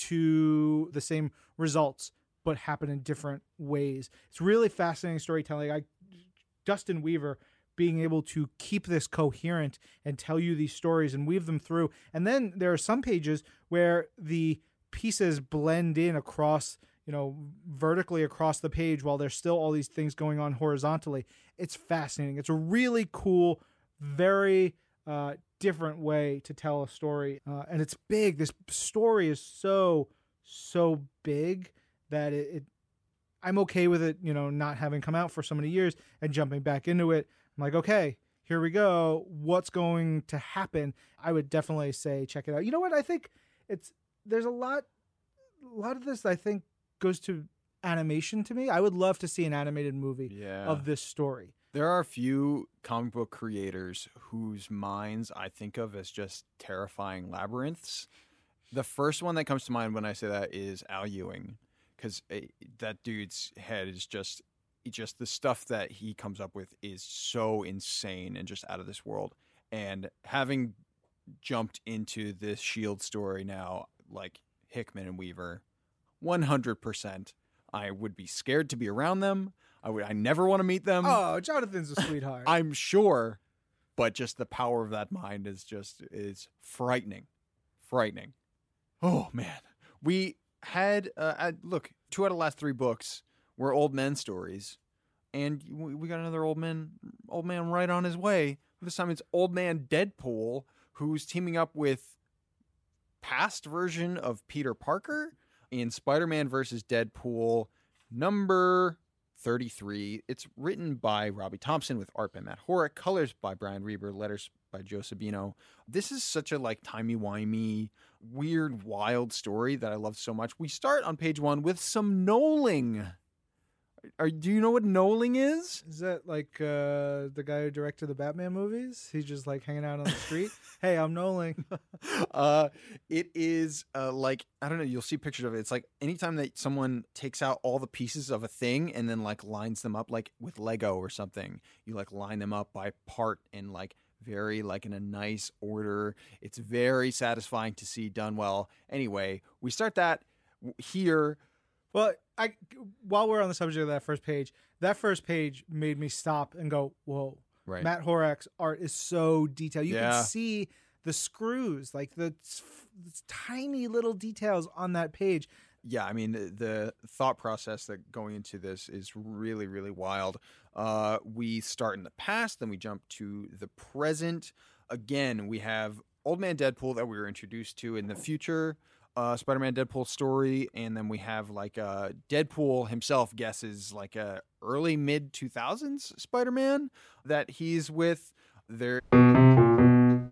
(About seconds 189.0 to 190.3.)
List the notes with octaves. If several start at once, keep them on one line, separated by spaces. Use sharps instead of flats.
B2
C3
A#2
B2